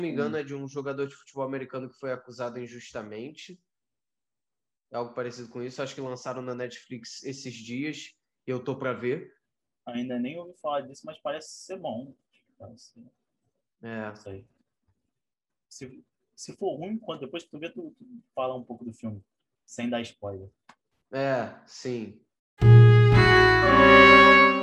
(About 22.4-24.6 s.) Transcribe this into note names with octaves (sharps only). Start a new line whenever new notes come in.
A#2 G3 G#4
A1 D4 E4 F#4
G3 C4 C#4 C#5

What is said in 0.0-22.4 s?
me engano, é de um jogador de futebol americano que foi acusado injustamente. Algo parecido com isso. Acho que lançaram na Netflix esses dias. Eu tô para ver. Ainda nem ouvi falar disso, mas parece ser bom. Parece... É. Isso aí. Se, se for ruim, quando depois que tu vê, tu, tu fala um pouco do filme, sem dar spoiler. É, sim.